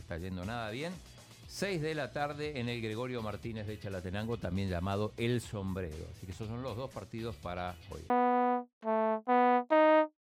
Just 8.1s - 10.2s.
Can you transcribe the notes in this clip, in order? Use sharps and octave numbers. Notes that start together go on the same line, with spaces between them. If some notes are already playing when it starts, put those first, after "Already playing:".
Already playing: B3
A3
B3
D#4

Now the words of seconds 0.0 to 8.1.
está yendo nada bien. 6 de la tarde en el Gregorio Martínez de Chalatenango, también llamado El Sombrero. Así que esos son los dos partidos para hoy.